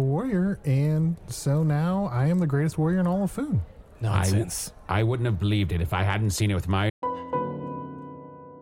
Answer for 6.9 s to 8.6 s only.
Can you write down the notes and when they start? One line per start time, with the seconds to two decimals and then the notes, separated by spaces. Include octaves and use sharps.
7.02 F2 B4 B5
7.32 D3 F#3 A#3 B4 B5
7.63 F2